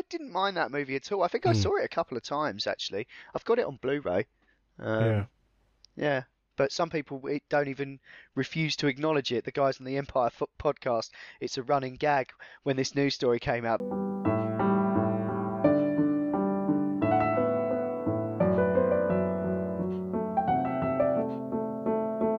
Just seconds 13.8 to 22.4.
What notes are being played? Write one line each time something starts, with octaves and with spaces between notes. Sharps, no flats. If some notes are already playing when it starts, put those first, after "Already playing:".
Already playing: G3 B3
G3
A2 E5
G3
A2
G3
D3 D5
D3
G3
D3
A2 E5
F#5
E5
B3
B3
A2
F#2 D5
B4
B3 C5
D5
F#2 E5
F#2
F#3
A3
G5
C3 F#5
E5
C3 E5
D5
A3
A3
A3
A3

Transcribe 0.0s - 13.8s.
didn't mind that movie at all. I think I Mm. saw it a couple of times actually. I've got it on Blu-ray. Um, yeah. Yeah, but some people it, don't even refuse to acknowledge it. The guys on the Empire Fo- podcast, it's a running gag. When this news story came out,